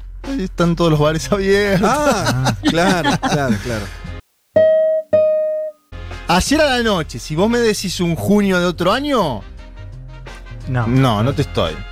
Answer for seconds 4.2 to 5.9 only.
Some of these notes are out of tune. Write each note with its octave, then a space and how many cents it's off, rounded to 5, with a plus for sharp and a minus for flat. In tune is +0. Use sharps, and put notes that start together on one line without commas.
D#5 +30
D#5 -5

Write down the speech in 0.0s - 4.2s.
Están todos los bares abiertos. Ah, claro, claro, claro.